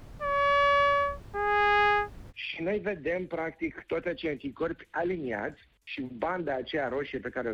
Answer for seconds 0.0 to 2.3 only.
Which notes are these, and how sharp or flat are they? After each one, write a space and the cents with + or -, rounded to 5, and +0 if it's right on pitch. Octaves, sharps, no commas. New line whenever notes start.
C#5 +40
G#4 -10